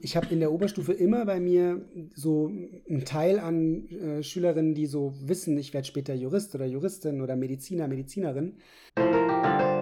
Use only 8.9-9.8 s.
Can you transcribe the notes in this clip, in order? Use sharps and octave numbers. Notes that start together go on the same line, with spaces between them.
A2 F3 C5
A#4
G4
G2 D3 G3 F4
C5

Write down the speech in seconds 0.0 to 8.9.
Ich habe in der Oberstufe immer bei mir so einen Teil an äh, Schülerinnen, die so wissen, ich werde später Jurist oder Juristin oder Mediziner, Medizinerin